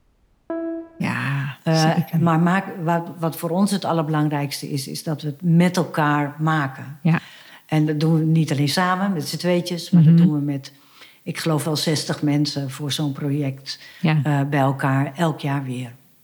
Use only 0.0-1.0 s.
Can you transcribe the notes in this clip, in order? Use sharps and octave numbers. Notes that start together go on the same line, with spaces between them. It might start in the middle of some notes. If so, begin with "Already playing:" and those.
E4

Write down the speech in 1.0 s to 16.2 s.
Ja, uh, maar maak, wat, wat, voor ons het allerbelangrijkste is, is dat we het met elkaar maken. Ja. En dat doen we niet alleen samen met z'n tweetjes, maar mm -hmm. dat doen we met, ik geloof wel 60 mensen voor zo'n project ja. uh, bij elkaar, elk jaar weer.